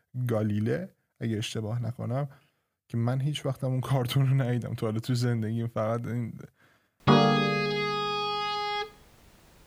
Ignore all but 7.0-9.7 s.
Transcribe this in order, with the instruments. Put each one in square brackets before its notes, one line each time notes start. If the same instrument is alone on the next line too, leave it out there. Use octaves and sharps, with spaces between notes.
[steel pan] D3 G3 A#3 [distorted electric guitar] G#4